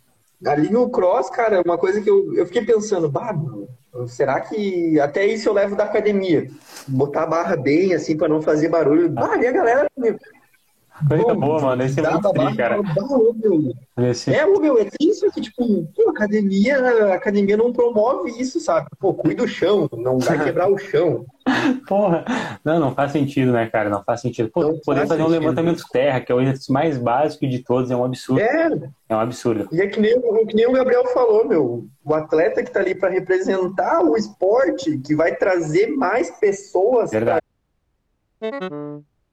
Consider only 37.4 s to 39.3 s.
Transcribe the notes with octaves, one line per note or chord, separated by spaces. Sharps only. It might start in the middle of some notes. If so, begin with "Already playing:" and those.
A3
C#4
F#3
D3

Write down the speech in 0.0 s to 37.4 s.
ali no cross, cara, uma coisa que eu, eu fiquei pensando, bah, será que até isso eu levo da academia? Botar a barra bem, assim, para não fazer barulho. Bah, e a galera, Coisa boa, mano. Esse é muito tri, cara. Esse... É, meu, é isso que, tipo, pô, academia, a academia não promove isso, sabe? Pô, cuida do chão, não vai quebrar o chão. Porra, não, não faz sentido, né, cara? Não faz sentido. Pô, não poder fazer sentido. um levantamento terra, que é o exercício mais básico de todos, é um absurdo. É, é um absurdo. E é que nem, que nem o Gabriel falou, meu. O atleta que tá ali para representar o esporte, que vai trazer mais pessoas para